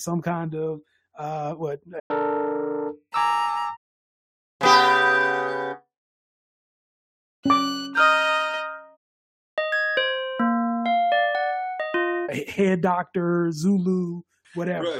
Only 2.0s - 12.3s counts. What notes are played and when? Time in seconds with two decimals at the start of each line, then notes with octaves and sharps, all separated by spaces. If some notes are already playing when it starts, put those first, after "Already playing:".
2.10 D4 A4 A#4
3.14 G#5 A#5 D6 E6
4.61 C#3 B3 G4
7.46 C#4 D6 F#6
7.95 D#5 A#5 D#6 F6 G6
9.58 D#5
9.72 G#6
9.97 C5
10.40 A#3
10.86 F5
11.12 D5
11.35 F#5
11.80 D#5
11.94 F4